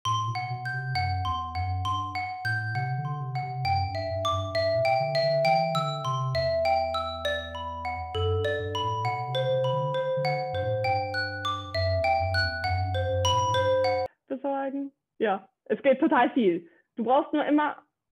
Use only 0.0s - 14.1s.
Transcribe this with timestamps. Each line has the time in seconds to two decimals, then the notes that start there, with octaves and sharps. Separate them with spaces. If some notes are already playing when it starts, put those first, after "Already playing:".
0.05 A2 C6
0.28 B2
0.35 F#5
0.50 B2
0.65 G6
0.73 C3
0.95 F#2 F#5
1.25 E2 C6
1.55 F#2 F#5
1.85 G2 C6
2.15 F#5
2.44 A2 G6
2.75 C3 F#5
2.98 D3
3.05 C6
3.20 C3
3.35 F#5
3.42 C3
3.65 F#2 G5
3.88 G2
3.95 E5
4.10 G2
4.25 D6
4.32 G2
4.54 G2 E5
4.74 A2
4.78 B2
4.85 G5
5.00 D3
5.15 E5
5.22 D3
5.45 E3 G5
5.74 D3 E6
6.05 C3 C6
6.34 E2 E5
6.65 G5
6.94 E6
7.25 D5
7.55 B5
7.85 F#5
8.14 F#2 A4
8.37 G2
8.45 D5
8.59 G2
8.75 B5
8.82 A2
9.04 B2 F#5
9.28 C3
9.35 C5
9.49 C3
9.64 B5
9.73 D3
9.94 C5
10.17 D3
10.25 F#5
10.53 G2 C5
10.62 A2
10.84 G2 G5
11.14 F#6
11.45 D6
11.74 F#2 E5
11.97 E2
12.04 G5
12.19 F#2
12.34 F#6
12.42 E2
12.64 F#2 F#5
12.82 G2
12.87 F#2
12.95 C5
13.09 F#2
13.25 B5
13.32 A2
13.39 G2
13.46 A2
13.54 G2 C5
13.84 F#5